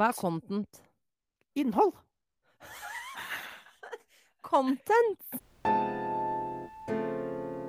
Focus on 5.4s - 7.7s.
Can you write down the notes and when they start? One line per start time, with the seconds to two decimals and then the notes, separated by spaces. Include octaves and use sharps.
5.65 C3 F3 G#3 B3 D#4 A5
6.88 C#3 F3 A3 C4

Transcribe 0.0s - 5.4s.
Hva er content? Innhold. Content!